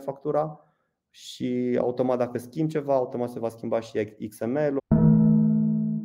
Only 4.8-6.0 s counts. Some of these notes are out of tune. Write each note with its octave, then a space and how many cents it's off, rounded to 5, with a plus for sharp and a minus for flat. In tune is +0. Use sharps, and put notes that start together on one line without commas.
D#3 +35 A3 -20